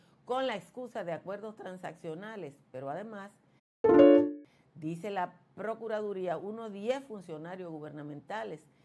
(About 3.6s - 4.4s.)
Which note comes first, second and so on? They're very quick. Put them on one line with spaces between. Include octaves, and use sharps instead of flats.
A4 F4 D4 C#5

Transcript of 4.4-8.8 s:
dice la Procuraduría, unos 10 funcionarios gubernamentales